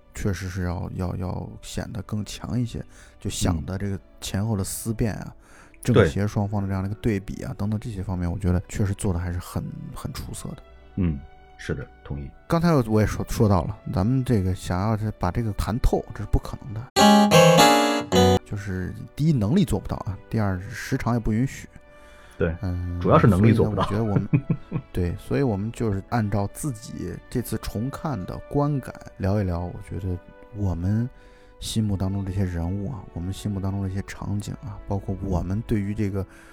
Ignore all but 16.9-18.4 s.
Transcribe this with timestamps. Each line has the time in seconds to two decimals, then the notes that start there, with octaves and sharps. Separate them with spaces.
16.97 G#3 C#4 G4
17.31 D#3 E3 C5 C#5
17.58 A#3 C#4 D4 E4 G#4 A5
18.12 F#2 B3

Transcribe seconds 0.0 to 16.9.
确实是要要要显得更强一些，就想的这个前后的思辨啊。正邪双方的这样的一个对比啊，等等这些方面，我觉得确实做的还是很很出色的。嗯，是的，同意。刚才我也说说到了，咱们这个想要是把这个谈透，这是不可能的。